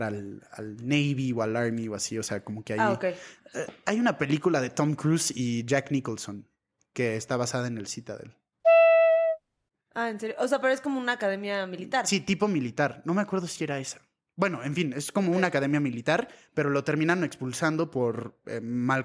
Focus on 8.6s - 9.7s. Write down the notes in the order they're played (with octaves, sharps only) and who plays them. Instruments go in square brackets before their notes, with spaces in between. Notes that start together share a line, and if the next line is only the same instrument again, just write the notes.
[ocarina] E5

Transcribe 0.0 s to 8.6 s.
al, al Navy o al Army o así. O sea, como que hay, Ah, ok. eh, hay una película de Tom Cruise y Jack Nicholson que está basada en el Citadel.